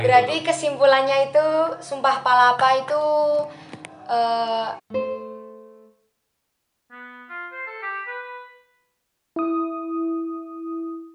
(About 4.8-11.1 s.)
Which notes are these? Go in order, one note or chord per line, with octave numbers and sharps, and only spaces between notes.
A3 C5
B3
F4
C5
A4
G4
B4
E4 D#6